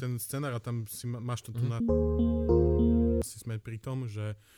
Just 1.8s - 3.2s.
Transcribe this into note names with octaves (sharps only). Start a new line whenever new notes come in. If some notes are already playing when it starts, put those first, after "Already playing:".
Already playing: A#3
D#2 G#4 C5
A#3
D#2 F4 A#4
A#3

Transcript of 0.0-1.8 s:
ten scenár a tam si máš to tu uh-huh.